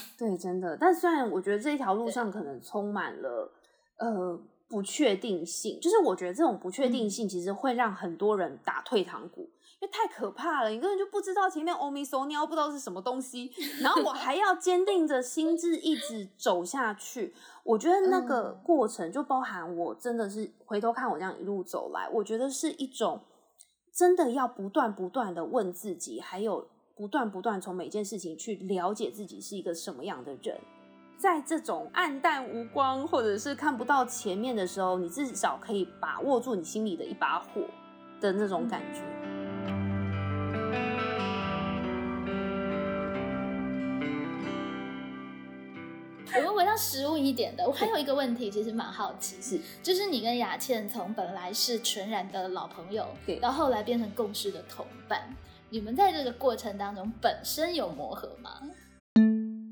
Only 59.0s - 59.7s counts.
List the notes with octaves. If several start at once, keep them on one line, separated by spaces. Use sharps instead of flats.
A3